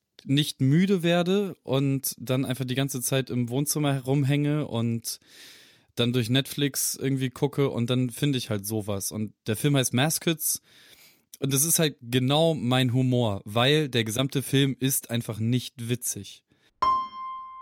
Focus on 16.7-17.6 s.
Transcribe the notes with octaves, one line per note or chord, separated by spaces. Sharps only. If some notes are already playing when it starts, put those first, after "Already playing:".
C6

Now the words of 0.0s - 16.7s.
nicht müde werde und dann einfach die ganze Zeit im Wohnzimmer herumhänge und dann durch Netflix irgendwie gucke und dann finde ich halt sowas. Und der Film heißt Maskets und das ist halt genau mein Humor, weil der gesamte Film ist einfach nicht witzig.